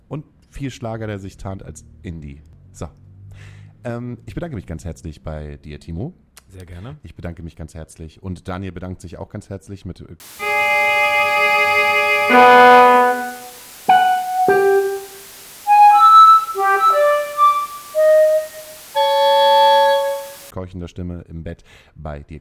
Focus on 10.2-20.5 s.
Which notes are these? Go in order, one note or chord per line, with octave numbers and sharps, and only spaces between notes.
G#4 D5
B3
F#5
G4
G#5
E6
G4
E6
D5
D6
D#5
C#5 A5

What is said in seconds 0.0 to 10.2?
Und viel Schlager, der sich tarnt als Indie. So. Ähm, ich bedanke mich ganz herzlich bei dir, Timo. Sehr gerne. Ich bedanke mich ganz herzlich. Und Daniel bedankt sich auch ganz herzlich mit